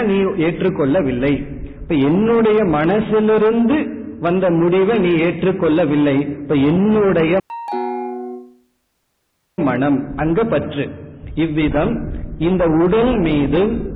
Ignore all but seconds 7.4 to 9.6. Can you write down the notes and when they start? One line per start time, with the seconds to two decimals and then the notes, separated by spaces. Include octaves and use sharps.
7.50 A#5
7.68 G#5
7.72 B3 F#4 F#5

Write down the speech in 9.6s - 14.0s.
மனம் அங்க பற்று. இவ்விதம் இந்த உடல் மீதும்